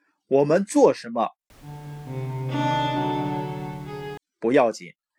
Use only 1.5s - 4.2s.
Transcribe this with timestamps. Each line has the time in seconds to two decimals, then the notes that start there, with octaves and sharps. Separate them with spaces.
1.62 D3
2.06 C3
2.49 D#3 D4 D#5
2.96 D3 F#3 A4
3.87 G#4